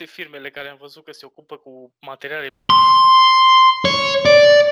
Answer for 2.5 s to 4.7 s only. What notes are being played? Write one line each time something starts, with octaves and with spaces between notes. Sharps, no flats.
C6
C#5
D5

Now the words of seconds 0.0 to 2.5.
firmele care am văzut că se ocupă cu materiale